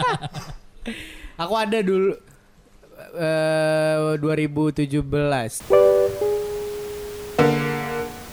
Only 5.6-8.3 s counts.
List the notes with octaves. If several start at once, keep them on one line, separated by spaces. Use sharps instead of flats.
G4 B4 D5
G#4
D3 A#3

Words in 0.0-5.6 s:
Aku ada dulu eh 2017